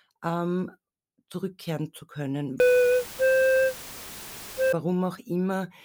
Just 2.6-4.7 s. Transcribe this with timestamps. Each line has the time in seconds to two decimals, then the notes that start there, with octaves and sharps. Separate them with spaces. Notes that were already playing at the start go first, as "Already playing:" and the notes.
Already playing: B4
3.19 C5
4.57 C5